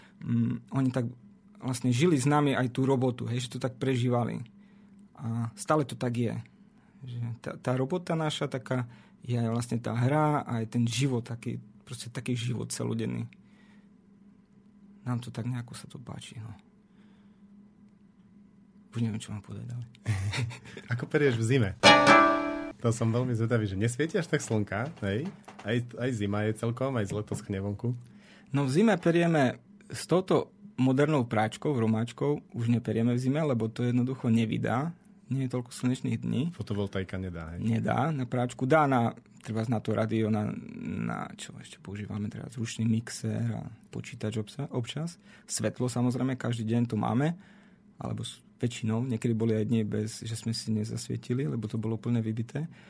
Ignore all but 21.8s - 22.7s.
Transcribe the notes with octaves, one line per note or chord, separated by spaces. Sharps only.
C3 D4 D5 G#5 A#5
D4 E4 G4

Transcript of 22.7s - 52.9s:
To som veľmi zvedavý, že nesvieti až tak slnka, hej? Aj, aj zima je celkom, aj z leto nevonku. No v zime perieme s touto modernou práčkou, romáčkou, už neperieme v zime, lebo to jednoducho nevydá. Nie je toľko slnečných dní. Fotovoltaika nedá, hej? Nedá na práčku. Dá na, treba na to radio, na, na čo ešte používame teraz, ručný mixer a počítač obsa, občas. Svetlo samozrejme, každý deň to máme, alebo väčšinou, niekedy boli aj dni bez, že sme si nezasvietili, lebo to bolo plne vybité.